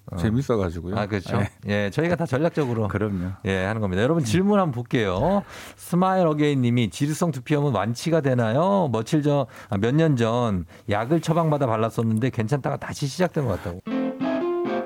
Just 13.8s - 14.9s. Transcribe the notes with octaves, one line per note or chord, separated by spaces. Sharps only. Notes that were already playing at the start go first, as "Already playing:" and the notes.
A3 C4
C4 C#4 D#4 E5 G#5
F4
A3 B3 F4 G4 C5 F5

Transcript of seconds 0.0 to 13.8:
재밌어가지고요. 아 그렇죠. 네. 예, 저희가 다 전략적으로 그럼요. 예 하는 겁니다. 여러분 질문 한번 볼게요. Smile Again님이 지루성 두피염은 완치가 되나요? 며칠 전, 아, 몇년 전 약을 처방받아 발랐었는데 괜찮다가 다시 시작된 것 같다고.